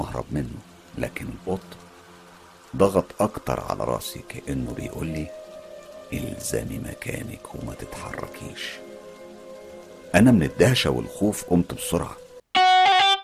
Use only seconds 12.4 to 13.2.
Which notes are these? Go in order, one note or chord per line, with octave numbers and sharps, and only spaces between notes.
F#4
G4
F#4
G4